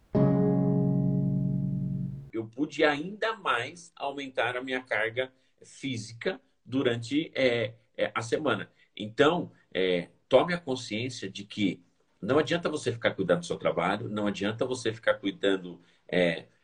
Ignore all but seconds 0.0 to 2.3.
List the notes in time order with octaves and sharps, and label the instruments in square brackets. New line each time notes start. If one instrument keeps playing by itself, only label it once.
[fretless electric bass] A#1 C#3 F#3 G#3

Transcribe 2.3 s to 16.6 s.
Eu pude ainda mais aumentar a minha carga física durante é, é, a semana. Então, é, tome a consciência de que não adianta você ficar cuidando do seu trabalho, não adianta você ficar cuidando é,